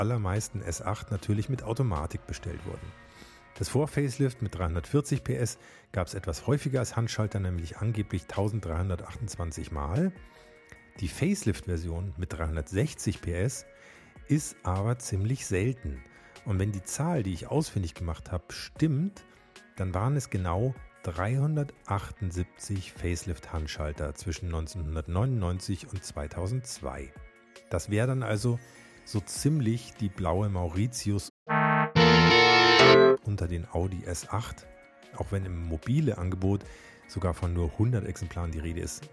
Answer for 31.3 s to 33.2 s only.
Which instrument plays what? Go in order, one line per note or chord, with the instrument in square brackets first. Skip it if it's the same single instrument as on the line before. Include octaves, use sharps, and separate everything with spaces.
[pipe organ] D#3 A3
[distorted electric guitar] E3 B3 [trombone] A#3 [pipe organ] F4 A4 A#4
[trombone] A#2 [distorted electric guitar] E4 F#5
[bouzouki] C3 F3 E5 [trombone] A3